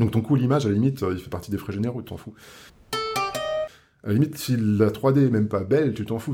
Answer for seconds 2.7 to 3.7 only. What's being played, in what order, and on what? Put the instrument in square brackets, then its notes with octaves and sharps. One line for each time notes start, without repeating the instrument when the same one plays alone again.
[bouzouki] A4
G4
D#5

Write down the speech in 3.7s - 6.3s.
À la limite, si la 3D est même pas belle, tu t'en fous.